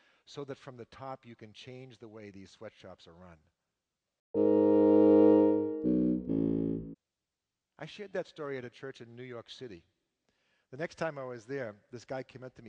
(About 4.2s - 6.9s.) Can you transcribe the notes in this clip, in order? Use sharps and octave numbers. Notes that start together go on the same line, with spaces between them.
G#2 A#4
B1
A1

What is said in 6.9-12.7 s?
I shared that story at a church in New York City. The next time I was there, this guy came up to me.